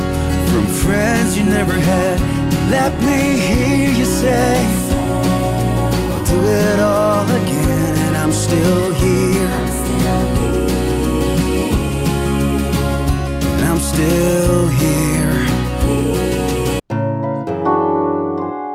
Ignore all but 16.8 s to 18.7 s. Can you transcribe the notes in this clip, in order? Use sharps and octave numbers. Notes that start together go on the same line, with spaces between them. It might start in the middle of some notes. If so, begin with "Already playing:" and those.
A2 C#3 A#4
B4 F5
F#2 C#3 E3
D4 F#4 G5
G#4 C5